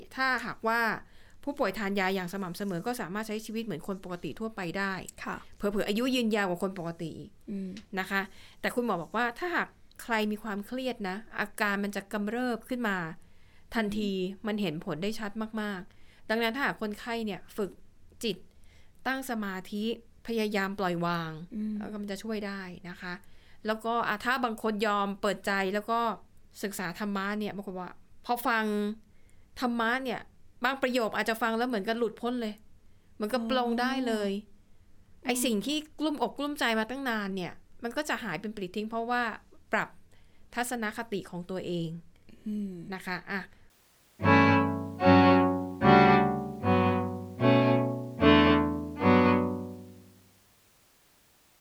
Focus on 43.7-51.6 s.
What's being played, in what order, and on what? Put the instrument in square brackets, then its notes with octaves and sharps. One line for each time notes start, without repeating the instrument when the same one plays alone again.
[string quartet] G2 E3 A3 C#4 E4
G2 F#3 C#4 F#4
D2 C#3 G3 D4 F#4
G2 F#3 B3
B2 A3 C#4
E2 D3 A3 D4
G2 F#3 B3 D4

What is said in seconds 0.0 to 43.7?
ถ้าหากว่าผู้ป่วยทานยาอย่างสม่ำเสมอก็สามารถใช้ชีวิตเหมือนคนปกติทั่วไปได้ค่ะเผลอๆอายุยืนยาวกว่าคนปกติอีกอืมนะคะแต่คุณหมอบอกว่าถ้าหากใครมีความเครียดนะ อาการมันจะกำเริบขึ้นมาทันทีมันเห็นผลได้ชัดมากๆ ดังนั้นถ้าหากคนไข้เนี่ยฝึกจิตตั้งสมาธิพยายามปล่อยวางอืมแล้วก็มันจะช่วยได้นะคะแล้วก็อะถ้าบางคนยอมเปิดใจแล้วก็ศึกษาธรรมะเนี่ยบางคนว่าพอฟังธรรมะเนี่ยบางประโยคอาจจะฟังแล้วเหมือนกับหลุดพ้นเลยเหมือนกับปลงได้เลยไอสิ่งที่กลุ้มอกกลุ้มใจมาตั้งนานเนี่ยมันก็จะหายเป็นปลิดทิ้งเพราะว่าปรับทัศนคติของตัวเองอืมนะคะอะ